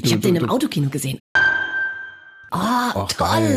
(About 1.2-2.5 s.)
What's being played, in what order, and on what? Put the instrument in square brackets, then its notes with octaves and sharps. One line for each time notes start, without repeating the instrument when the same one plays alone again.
[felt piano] G6